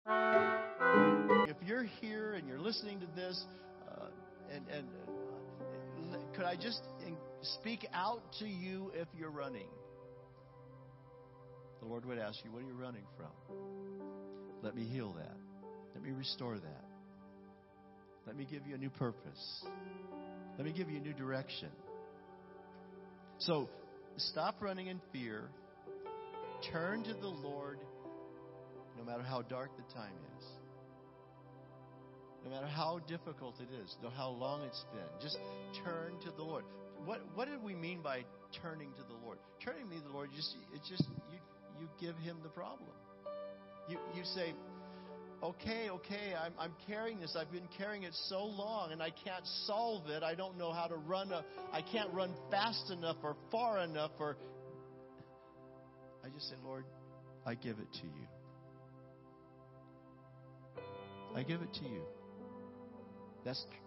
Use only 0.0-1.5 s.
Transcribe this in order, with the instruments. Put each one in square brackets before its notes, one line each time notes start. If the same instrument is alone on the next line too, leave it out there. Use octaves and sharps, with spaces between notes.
[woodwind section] A3 F#4
[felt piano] G4 E5
[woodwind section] F3 C4 B4
[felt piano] D3 D#3 G#3
[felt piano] G#3 A#4 B4 [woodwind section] D5 B5